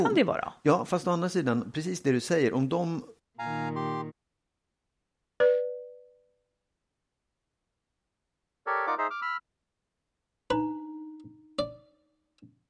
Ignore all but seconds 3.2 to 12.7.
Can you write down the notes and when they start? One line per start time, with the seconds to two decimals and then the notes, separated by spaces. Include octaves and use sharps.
3.39 A#2 D#3 F5 G#5 A#5
3.76 G4 C6
5.40 B4 D5
8.66 G4 A4 A#4 C#5 D5
8.87 D#4 F4 A#4 D5 F#5 D6
8.98 D#4 G#4 C5 E5 A#5
9.10 D6 F6
9.22 B5 E6 F6
10.50 D4 D#4 B4 A#5
11.59 D5